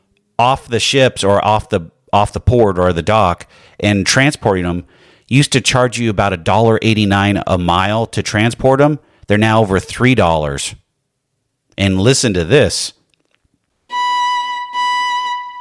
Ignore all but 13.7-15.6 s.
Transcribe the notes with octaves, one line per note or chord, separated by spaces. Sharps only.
B5
B5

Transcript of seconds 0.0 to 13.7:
off the ships or off the off the port or the dock and transporting them used to charge you about a dollar 89 a mile to transport them they're now over three dollars. And listen to this.